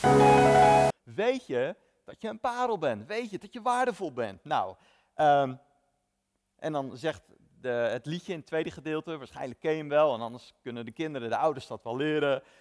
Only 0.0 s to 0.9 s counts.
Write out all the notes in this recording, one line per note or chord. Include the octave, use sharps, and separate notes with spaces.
C#2 C#3 G#3 B3 F#5
G#5
F#5
E5
F#5
G#5